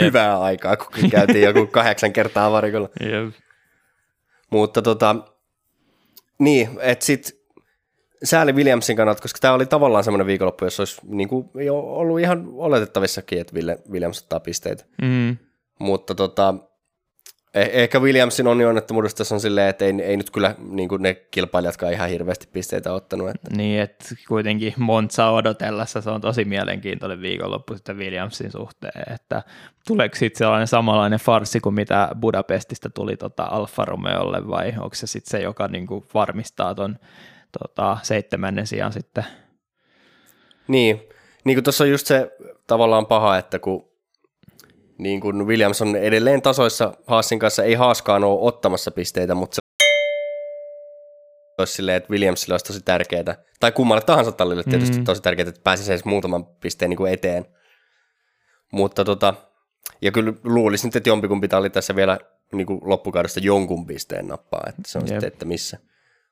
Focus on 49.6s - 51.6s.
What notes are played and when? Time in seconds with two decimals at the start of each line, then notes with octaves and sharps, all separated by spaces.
49.80 D5 C7 C#7 G7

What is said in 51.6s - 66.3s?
olisi silleen, että Williamsille olisi tosi tärkeää, tai kummalle tahansa tallille tietysti mm. tosi tärkeää, että pääsisi edes muutaman pisteen niin kuin eteen. Mutta tota, ja kyllä luulisin, että jompikumpi talli tässä vielä niin kuin loppukaudesta jonkun pisteen nappaa, että se on Jep. sitten, että missä.